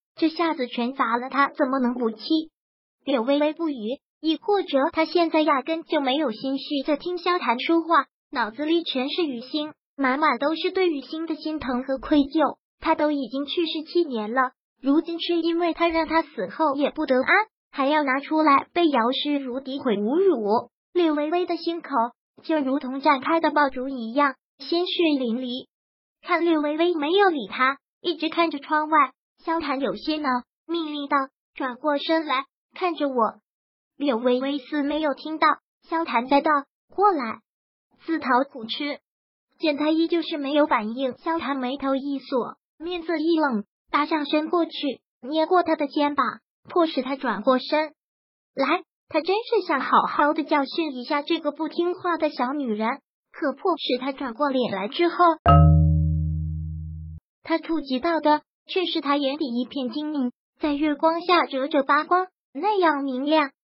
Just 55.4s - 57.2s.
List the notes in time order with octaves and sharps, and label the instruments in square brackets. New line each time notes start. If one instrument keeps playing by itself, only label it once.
[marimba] E2 D#3